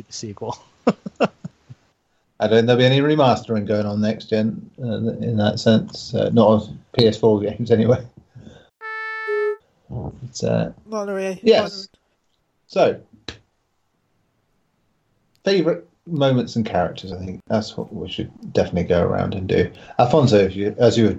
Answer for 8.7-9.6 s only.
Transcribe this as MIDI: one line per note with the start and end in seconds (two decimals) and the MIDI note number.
8.82 9.55 69
9.27 9.51 68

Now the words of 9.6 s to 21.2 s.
It's, uh, not really. Yes. so, favorite moments and characters. I think that's what we should definitely go around and do. Alfonso, if you, as you have